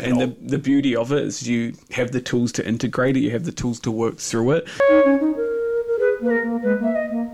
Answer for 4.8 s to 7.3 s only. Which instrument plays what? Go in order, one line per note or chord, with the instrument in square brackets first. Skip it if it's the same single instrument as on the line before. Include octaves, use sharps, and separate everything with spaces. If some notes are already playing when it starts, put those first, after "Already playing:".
Already playing: [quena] C#5
[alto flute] D#4
C#4
D#4
A#4
A#4
[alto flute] G#4 [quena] B4
[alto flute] A#3 [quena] B4
[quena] A#4
[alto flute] A#3
[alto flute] G#3 [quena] B4
[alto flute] A#3 [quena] E5
[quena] D#5
[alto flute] A#3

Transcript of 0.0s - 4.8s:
And, and the, the beauty of it is you have the tools to integrate it, you have the tools to work through it.